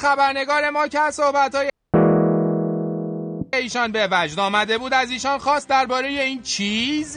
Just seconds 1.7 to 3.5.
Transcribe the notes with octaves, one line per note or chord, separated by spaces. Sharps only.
E3 G#3 A#3 F#4 D5